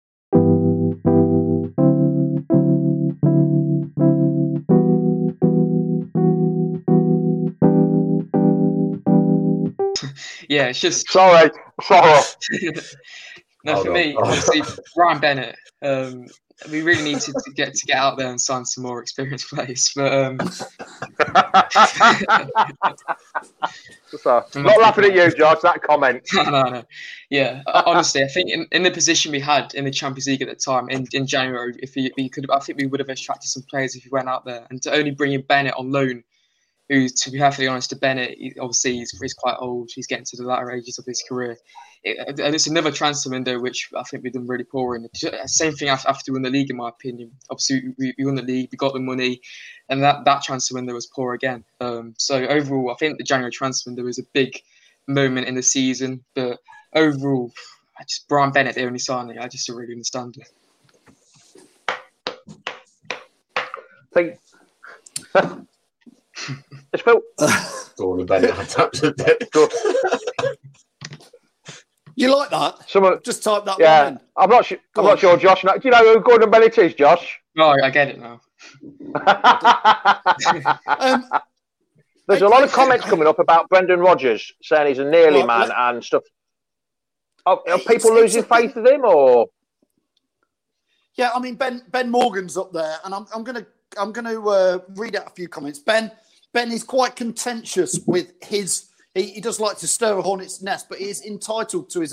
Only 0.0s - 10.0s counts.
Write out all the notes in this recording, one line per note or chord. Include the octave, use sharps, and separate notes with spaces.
G2 E3 B3 E4 G4
G2 E3 B3 E4 G4
D3 F#3 C4 E4
D3 F#3 C4 E4
D3 F#3 C4 E4
D3 F#3 C4 E4
E3 G3 B3 F#4
E3 G3 B3 F#4
E3 G3 B3 F#4
E3 G3 B3 F#4
E3 G3 B3 D4 G4
E3 G3 B3 D4 G4
E3 G3 B3 D4 G4
G4